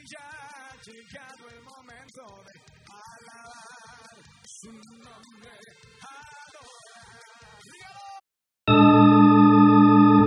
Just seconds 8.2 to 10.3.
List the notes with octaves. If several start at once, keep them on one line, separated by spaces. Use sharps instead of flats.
A#2 G#3 D4 A4 A5 D#6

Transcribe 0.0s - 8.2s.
ya ha llegado el momento de alabar su nombre, adorar,